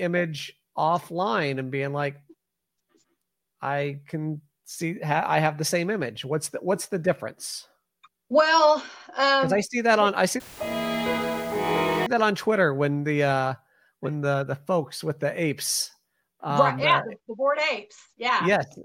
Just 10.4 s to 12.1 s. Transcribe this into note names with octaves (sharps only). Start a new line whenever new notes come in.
E3 A#3 E4 G#4 D#5
B4
E3 G#3 D#4 F#4 G#4
G#4
A#4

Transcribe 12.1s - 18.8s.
that on Twitter when the uh, when the the folks with the apes. Um, right, yeah, uh, the Bored Apes. Yeah. Yes,